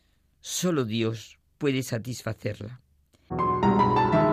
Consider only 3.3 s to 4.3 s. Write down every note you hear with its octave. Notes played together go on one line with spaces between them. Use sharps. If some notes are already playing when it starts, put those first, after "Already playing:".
Already playing: E2 B2 F#3
C6
C2 B2 G#3 A#5
B5
A5
D#3 G#3 E5